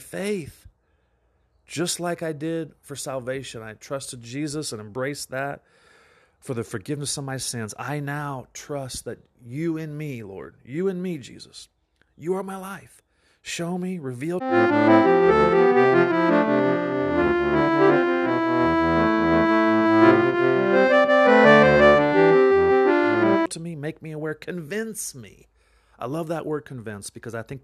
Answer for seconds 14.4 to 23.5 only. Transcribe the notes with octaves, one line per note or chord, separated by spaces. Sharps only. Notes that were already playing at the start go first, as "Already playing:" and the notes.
Already playing: C4
A2 F4
A2 D4
C4 E4
F3 G4
D2
A4
F3
G4
B3
C3 G4
F3 F4
F3 E4
A3 D4
C3 D4
F3
C3
F2
D2 F4
D2
D3 E4
D3
G4
C4 F4
C4
B2 E4
B2
E2
E2
A3
E2
A3
A3
A2
A2
C3 F4
C3
C3
G3
C4 C5
C4 D5
C4 D5
A3 B4
D3 D5
D2 C5
D3 D5
D4
E3 G4
C4
F2
C4
D4 F4
A2
G3 E4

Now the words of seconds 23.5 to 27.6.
to me, make me aware, convince me. I love that word convince because I think